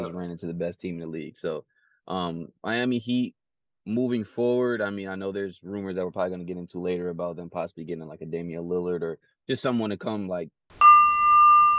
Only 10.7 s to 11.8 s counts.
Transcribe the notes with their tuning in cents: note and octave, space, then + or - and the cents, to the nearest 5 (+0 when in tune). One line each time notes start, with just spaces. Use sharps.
D6 +35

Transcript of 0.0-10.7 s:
just ran into the best team in the league. So um Miami Heat moving forward, I mean, I know there's rumors that we're probably going to get into later about them possibly getting like a Damian Lillard or just someone to come like